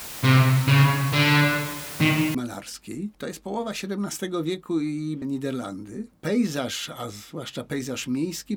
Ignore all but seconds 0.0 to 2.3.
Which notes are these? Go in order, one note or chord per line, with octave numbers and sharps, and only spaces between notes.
C3
C#3
D3
D#3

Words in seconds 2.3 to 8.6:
malarskiej. To jest połowa XVII wieku i Pejzaż, a zwłaszcza pejzaż miejski,